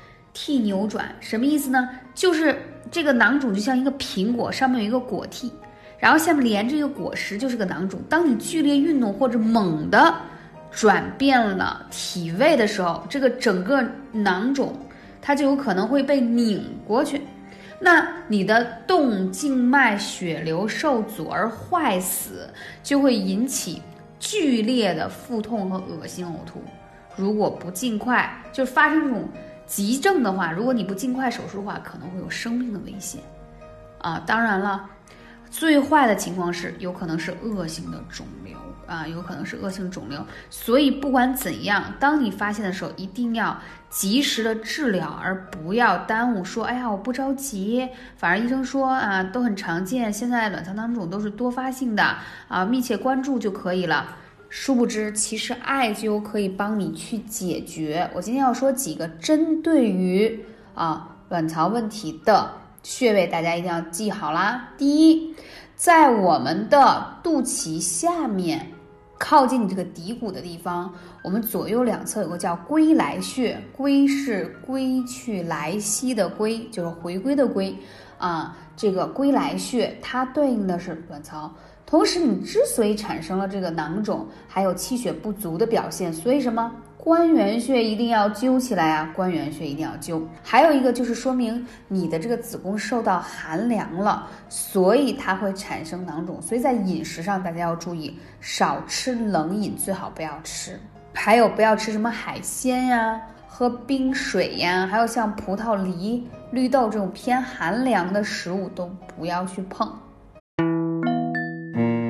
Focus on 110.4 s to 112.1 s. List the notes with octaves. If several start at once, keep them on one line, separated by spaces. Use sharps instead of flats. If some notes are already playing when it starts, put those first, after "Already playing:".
E3 E4
B3 F5
A6
A#2